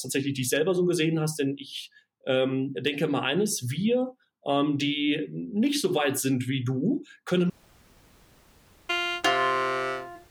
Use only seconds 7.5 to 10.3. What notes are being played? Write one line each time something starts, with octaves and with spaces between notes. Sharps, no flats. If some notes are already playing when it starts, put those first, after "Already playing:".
F4
C3 F4